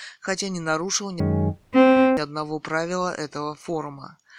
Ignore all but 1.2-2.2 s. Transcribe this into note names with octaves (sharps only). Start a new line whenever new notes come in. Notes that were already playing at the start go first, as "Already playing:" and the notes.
Already playing: F#2 D#3 G#3 C#4
C4